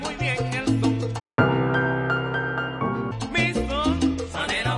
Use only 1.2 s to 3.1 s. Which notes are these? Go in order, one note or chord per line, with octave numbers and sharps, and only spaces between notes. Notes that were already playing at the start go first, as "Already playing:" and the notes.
C2 C3 E3 G3 F6
G6
F6
G6
F6
C2 A#2 G3 C#6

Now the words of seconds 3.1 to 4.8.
Mi son, sonero